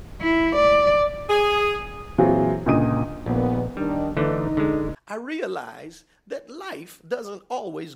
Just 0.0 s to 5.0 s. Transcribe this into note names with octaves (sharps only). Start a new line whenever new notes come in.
E4
D5
G#4
A#2 E3 F#3 C4 F4 G#4
C#2 A#2 D3 D#5 D#6 D#7
A#1 D#2 A#2 B3
D#3 G3 D4
D3 E3 A3 D#4
D3 G#3